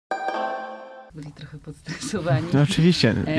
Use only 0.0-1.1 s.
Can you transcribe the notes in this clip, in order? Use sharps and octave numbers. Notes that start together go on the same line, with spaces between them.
G5
G5
A3 C4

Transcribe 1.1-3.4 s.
byli trochę podstresowani. No oczywiście, E,